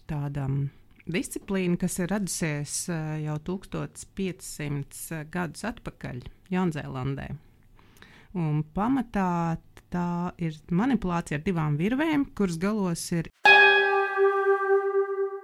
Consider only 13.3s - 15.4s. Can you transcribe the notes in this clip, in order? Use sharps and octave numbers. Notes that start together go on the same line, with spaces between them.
G4 G#5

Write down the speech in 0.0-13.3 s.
tāda um, disciplīna, kas ir radusies eh, jau 1500 gadus atpakaļ Jaunzēlandē. Un pamatā tā ir manipulācija ar divām virvēm, kuras galos ir